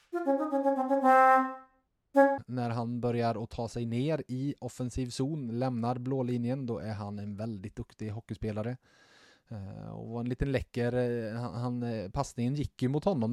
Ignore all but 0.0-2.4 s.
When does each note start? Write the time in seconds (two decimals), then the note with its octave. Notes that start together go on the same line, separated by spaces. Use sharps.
0.13 F4
0.25 C#4
0.38 D#4
0.51 C#4
0.63 C#4
0.76 C4
0.88 C#4
1.01 C4
2.15 C#4